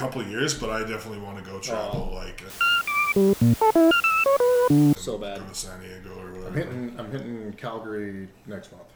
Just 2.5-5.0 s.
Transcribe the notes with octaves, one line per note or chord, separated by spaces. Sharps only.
F6
D6
G3
A#2
A4
E4
F6
E6
C#5
B4
D3